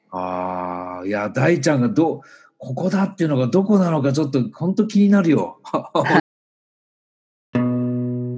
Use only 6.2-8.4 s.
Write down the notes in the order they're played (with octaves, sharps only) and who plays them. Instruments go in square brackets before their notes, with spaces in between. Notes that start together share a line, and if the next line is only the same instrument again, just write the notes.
[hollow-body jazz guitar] B2